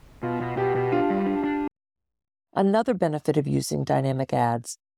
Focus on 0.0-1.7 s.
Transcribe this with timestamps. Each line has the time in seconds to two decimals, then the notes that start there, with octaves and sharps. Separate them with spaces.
0.23 B2 F4
0.40 B2
0.57 B2 G4
0.75 B2
0.92 D4 F4
1.10 G3
1.27 D4
1.44 D4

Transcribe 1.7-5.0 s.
Another benefit of using dynamic ads